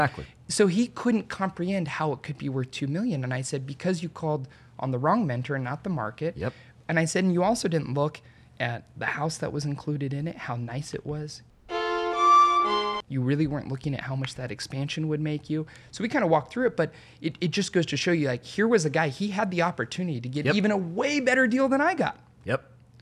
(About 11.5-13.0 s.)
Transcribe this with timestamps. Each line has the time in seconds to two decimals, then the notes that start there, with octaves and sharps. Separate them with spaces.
11.70 F4 A4
12.15 F4 D6
12.62 G#3 C6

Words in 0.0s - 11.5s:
Exactly. So he couldn't comprehend how it could be worth 2 million. And I said, because you called on the wrong mentor and not the market. Yep. And I said, and you also didn't look at the house that was included in it, how nice it was.